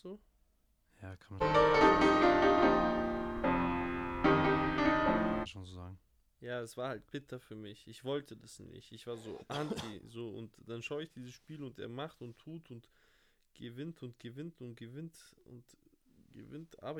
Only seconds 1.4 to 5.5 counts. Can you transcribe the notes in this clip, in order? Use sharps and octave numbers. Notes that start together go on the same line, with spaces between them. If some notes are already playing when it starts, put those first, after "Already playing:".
Already playing: G2 D#3 A4 C5
A#4 D5
A4
G2 F3 D#4 G4
D#4 G4
D4 F4
D#4 G4
F4
A#2 F3 D#4 G4
F2 C3 F3
F2 D#3 D#4 G4
D#4 G4
D4
D#4
A2 F3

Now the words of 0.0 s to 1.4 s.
so? ja, kann man